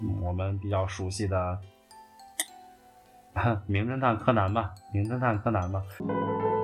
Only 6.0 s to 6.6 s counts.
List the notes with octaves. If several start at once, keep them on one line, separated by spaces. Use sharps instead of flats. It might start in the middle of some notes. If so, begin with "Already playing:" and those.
Already playing: A1 G#2 F#3
B4
B4
A4
A4
B4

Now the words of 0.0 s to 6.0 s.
我们比较熟悉的《名侦探柯南》吧，《名侦探柯南》吧。